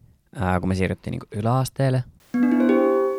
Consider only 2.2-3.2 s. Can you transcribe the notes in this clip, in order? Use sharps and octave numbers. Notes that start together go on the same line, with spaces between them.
B3
D4
E4
C5
G4